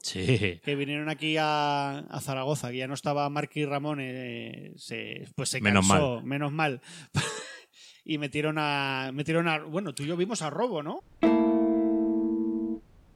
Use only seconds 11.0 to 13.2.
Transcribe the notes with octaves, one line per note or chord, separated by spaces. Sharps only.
A3 A#3 E4